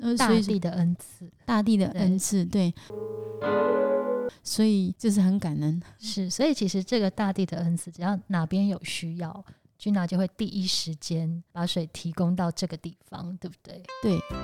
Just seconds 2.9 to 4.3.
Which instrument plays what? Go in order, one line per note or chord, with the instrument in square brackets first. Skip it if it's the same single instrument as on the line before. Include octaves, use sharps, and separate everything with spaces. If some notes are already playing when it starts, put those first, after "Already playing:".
Already playing: [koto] A2 G#3
[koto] G#3 B3 D4 F4 [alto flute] D5
[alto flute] A4
B4
C#5
B4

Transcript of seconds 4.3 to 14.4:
所以就是很感恩。是，所以其实这个大地的恩赐，只要哪边有需要，君娜就会第一时间把水提供到这个地方，对不对？对，